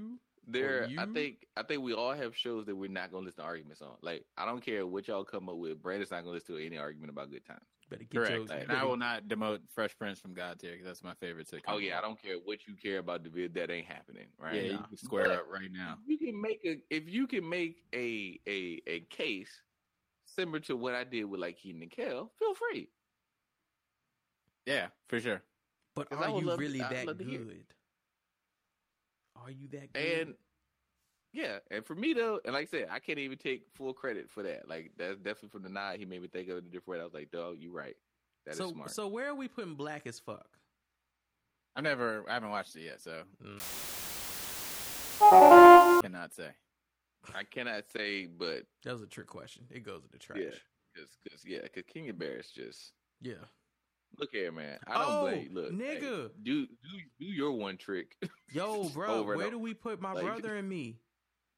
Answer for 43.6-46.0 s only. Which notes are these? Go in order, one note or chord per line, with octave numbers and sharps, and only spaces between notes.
G#4
F#3
D4
F4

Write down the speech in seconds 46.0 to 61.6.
cannot say. I cannot say, but That was a trick question. It goes in the trash. yeah, because yeah, because King of Bears just Yeah. look here, man. I don't Oh, blame. Look, nigga. hey, do do do your one trick. Yo, bro, where do we put my Like- brother and me?